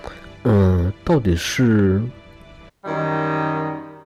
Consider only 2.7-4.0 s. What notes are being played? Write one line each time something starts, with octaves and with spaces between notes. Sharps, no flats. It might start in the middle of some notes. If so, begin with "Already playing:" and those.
F#2 D#3 G3 D#5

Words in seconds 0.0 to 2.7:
嗯，到底是，